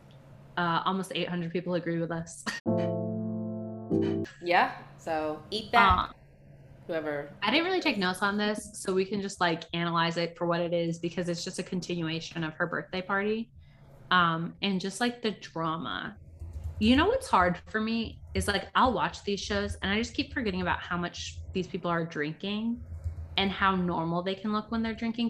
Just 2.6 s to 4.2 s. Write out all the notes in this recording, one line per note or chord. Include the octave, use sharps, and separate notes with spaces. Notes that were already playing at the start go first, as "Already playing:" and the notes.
A2 F3 A3
G2 E3 A3 E4 G4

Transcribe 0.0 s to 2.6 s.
Uh, almost 800 people agree with us.